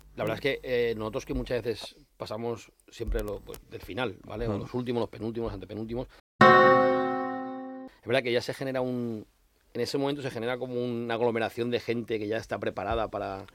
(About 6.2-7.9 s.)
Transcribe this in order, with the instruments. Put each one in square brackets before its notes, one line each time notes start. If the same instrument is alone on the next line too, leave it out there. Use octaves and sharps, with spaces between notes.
[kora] C4 F#4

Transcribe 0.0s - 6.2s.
La verdad es que eh, nosotros que muchas veces pasamos siempre lo, pues, del final, ¿vale? O los últimos, los penúltimos, los antepenúltimos.